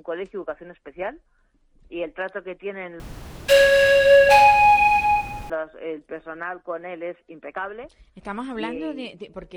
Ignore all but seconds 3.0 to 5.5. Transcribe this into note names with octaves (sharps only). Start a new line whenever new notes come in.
C#5
G#5